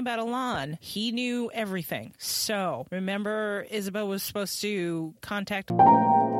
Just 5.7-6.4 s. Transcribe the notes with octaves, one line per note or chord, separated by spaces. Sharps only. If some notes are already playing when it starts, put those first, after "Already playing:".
Already playing: A#2 F3
G5
A#5